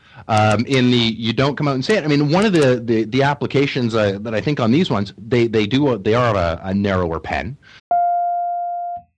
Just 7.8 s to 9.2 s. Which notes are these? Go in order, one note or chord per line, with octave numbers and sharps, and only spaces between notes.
F5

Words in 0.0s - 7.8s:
um, in the you don't come out and say it. I mean one of the the, the applications uh, that i think on these ones they they do they are a, a narrower pen